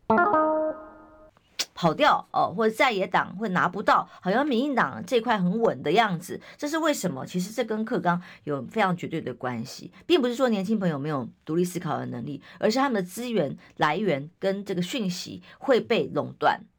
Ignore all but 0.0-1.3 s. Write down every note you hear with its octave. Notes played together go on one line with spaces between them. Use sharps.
A3
F4
G#4
D#4